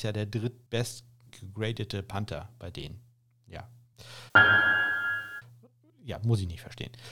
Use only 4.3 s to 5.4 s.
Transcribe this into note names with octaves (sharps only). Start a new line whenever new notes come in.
F6 G6 G#6